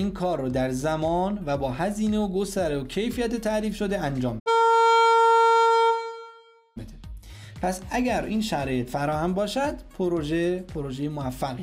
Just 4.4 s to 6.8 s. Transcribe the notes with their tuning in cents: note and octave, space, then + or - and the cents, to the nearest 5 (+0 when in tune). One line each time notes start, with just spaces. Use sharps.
A#4 -30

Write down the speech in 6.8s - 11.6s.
بده. پس اگر این شرایط فراهم باشد پروژه پروژه موفقی